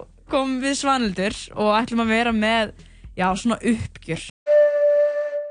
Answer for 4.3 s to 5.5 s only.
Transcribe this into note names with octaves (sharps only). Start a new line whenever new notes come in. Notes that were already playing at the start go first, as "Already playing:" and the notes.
D5